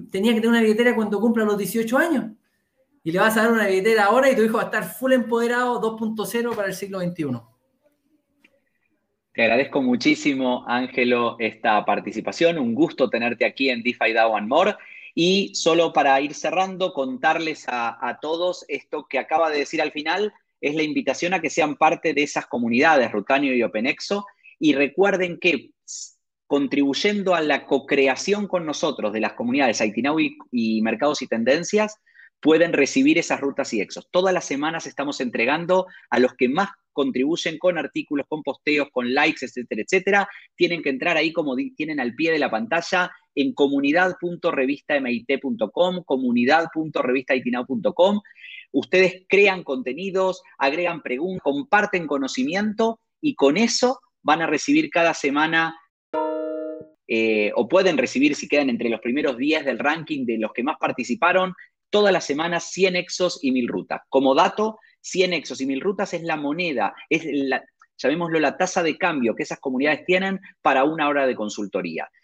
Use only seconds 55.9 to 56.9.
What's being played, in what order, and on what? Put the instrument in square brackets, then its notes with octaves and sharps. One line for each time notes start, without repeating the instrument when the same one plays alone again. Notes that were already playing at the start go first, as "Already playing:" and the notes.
[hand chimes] D#4 D#5 F6 [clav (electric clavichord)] A#4 B4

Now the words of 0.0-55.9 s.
tenía que tener una billetera cuando cumpla los 18 años y le vas a dar una billetera ahora y tu hijo va a estar full empoderado 2.0 para el siglo XXI. Te agradezco muchísimo, Ángelo, esta participación. Un gusto tenerte aquí en DeFi DAO More. Y solo para ir cerrando, contarles a, todos esto que acaba de decir al final, es la invitación a que sean parte de esas comunidades, Rutanio y OpenExo. Y recuerden que contribuyendo a la co-creación con nosotros de las comunidades Aitinau y Mercados y Tendencias, pueden recibir esas rutas y exos. Todas las semanas estamos entregando a los que más contribuyen con artículos, con posteos, con likes, etcétera, etcétera. Tienen que entrar ahí como tienen al pie de la pantalla en comunidad.revistamit.com, comunidad.revistaitinao.com. Ustedes crean contenidos, agregan preguntas, comparten conocimiento y con eso van a recibir cada semana